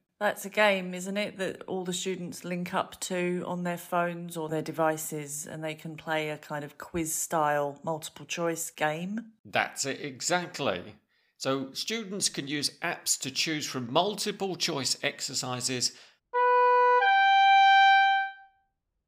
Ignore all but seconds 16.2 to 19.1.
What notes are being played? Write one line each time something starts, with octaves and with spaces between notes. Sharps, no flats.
B4
G5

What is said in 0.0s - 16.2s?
That's a game, isn't it, that all the students link up to on their phones or their devices and they can play a kind of quiz style multiple choice game? That's it exactly. So, students can use apps to choose from multiple choice exercises,